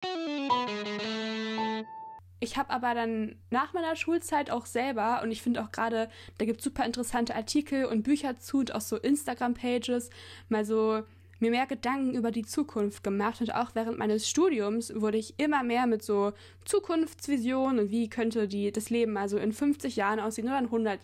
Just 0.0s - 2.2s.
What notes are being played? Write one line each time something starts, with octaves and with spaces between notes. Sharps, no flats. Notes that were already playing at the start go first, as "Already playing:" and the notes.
F#4
E4
D4
C#4
B3 B5
G#3
G#3
G#3
A3
A5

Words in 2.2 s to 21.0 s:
ich habe aber dann nach meiner Schulzeit auch selber, und ich finde auch gerade, da gibt es super interessante Artikel und Bücher zu und auch so Instagram-Pages, mal so mir mehr Gedanken über die Zukunft gemacht und auch während meines Studiums wurde ich immer mehr mit so Zukunftsvisionen und wie könnte die, das Leben also in 50 Jahren aussehen oder in 100